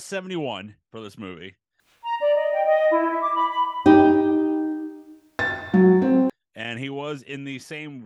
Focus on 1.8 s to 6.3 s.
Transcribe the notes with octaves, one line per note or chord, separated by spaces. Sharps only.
A#5
D5
D#5
G5
D#5
E4
E5
D6
B5
B5
D#4 G4
A6
F#3
C4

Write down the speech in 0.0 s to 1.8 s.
71 for this movie,